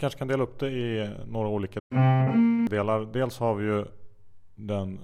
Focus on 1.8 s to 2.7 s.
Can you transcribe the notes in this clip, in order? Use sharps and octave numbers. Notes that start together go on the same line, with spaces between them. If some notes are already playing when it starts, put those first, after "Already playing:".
C3
A#3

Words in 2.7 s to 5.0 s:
delar. Dels har vi ju den